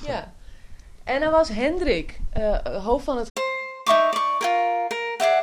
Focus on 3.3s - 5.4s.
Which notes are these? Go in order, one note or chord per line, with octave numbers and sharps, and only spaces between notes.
C5
D#4 E5 C#6 D6
D5 C#6
F4 G#4 A#4
A#4
G#4 D5 E5 F#5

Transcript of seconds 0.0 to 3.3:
Ja. En dan was Hendrik, eh, hoofd van het